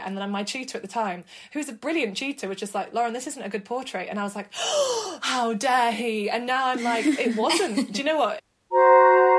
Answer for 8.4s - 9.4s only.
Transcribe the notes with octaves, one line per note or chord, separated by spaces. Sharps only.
F#4 C5 A#5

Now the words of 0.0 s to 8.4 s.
And then my tutor at the time, who was a brilliant tutor, was just like, "Lauren, this isn't a good portrait." And I was like, oh, "How dare he?" And now I'm like, "It wasn't." do you know what?